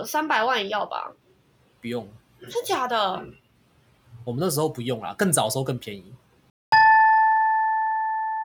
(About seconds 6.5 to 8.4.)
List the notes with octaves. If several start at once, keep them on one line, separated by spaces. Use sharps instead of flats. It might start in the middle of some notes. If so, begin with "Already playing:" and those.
A5 A6